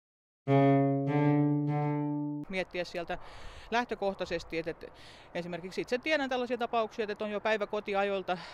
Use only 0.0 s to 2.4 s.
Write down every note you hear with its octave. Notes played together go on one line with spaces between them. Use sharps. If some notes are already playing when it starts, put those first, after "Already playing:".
C#3
D3
D3